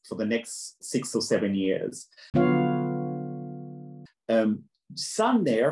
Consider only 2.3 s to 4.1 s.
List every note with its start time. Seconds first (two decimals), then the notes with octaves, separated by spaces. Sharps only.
2.34 D3 F#3 B3 F4 C#5 F5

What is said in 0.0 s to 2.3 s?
for the next six or seven years.